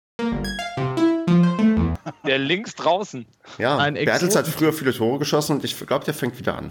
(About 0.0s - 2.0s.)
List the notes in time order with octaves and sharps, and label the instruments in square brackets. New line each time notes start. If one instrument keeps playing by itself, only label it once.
[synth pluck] A#3
G1
G#6
F5
C3
E4
F3
C5
A3
E2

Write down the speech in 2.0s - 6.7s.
Der links draußen. Ja, Ein Bertels hat früher viele Tore geschossen und ich glaube, der fängt wieder an.